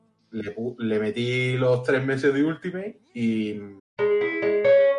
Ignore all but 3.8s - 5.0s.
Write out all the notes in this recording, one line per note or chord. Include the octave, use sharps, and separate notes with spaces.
G#3
E4
G#3
C#4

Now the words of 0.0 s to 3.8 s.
le, metí los tres meses de Ultimate y